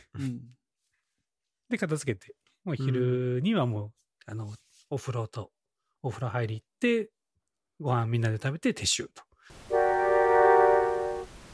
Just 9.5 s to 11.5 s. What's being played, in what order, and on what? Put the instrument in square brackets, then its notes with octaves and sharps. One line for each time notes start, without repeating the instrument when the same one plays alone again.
[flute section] F#4 G4 A#4 D5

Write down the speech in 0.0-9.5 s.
うん。で、片付けて。もう昼にはもう、あの、お風呂と、お風呂入り行って、ご飯みんなで食べて撤収と